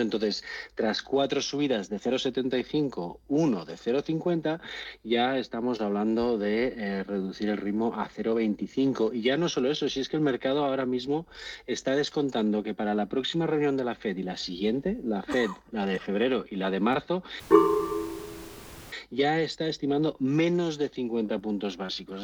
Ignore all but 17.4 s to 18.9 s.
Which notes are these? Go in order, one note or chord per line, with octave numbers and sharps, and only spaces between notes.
E4 G4 G#4 C6 D6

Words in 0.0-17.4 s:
Entonces, tras cuatro subidas de 0,75, uno de 0,50, ya estamos hablando de eh, reducir el ritmo a 0,25. Y ya no solo eso, si es que el mercado ahora mismo está descontando que para la próxima reunión de la Fed y la siguiente, la Fed, la de febrero y la de marzo,